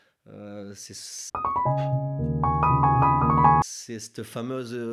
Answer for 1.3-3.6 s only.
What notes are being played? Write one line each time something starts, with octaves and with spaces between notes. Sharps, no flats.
D#6
C#6
B5
C#3 D#5 G#5
C#3
D#2
D#2 G#5 C#6
B5 D#6
C#3
G#5 C#6
C#3
B5 D#6
D#2 D#6
C#6
B5
G#5 C#6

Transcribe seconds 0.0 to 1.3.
euh, c'est